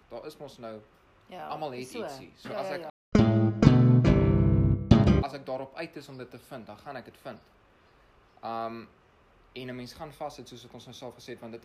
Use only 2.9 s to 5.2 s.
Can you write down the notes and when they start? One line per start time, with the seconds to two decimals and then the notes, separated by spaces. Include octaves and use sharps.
3.15 A2 G#3
3.62 B2 D3 A3
4.04 G1 C2 C3 E3
4.91 A2 C#3 F#3 G#3
5.06 C#2 G2 F3 G3